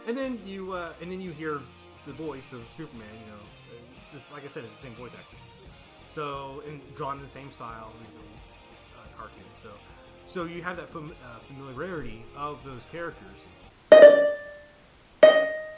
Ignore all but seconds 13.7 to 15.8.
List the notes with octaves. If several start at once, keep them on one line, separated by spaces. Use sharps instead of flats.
D#5
D5
D#5